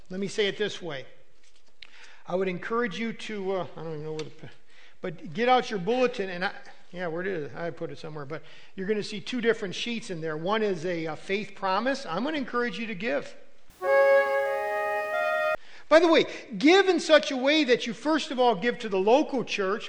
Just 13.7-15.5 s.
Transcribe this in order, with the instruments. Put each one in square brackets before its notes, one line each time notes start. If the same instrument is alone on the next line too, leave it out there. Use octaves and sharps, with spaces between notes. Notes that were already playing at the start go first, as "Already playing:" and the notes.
[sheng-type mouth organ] F#4
[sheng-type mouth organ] G#4 [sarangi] C#5
[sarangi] D#5
[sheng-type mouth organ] F5